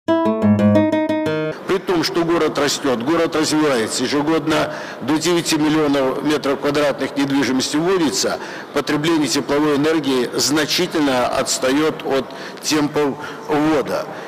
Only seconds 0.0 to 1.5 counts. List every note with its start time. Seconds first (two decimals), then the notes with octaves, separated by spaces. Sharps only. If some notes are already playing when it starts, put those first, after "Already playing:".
0.08 E4
0.25 A3
0.42 G#2
0.59 G#2
0.75 D#4
0.92 D#4
1.09 D#4
1.26 D#3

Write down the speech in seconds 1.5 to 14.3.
при том, что город растет, город развивается, ежегодно до 9 миллионов метров квадратных недвижимости вводится, потребление тепловой энергии значительно отстает от темпов ввода.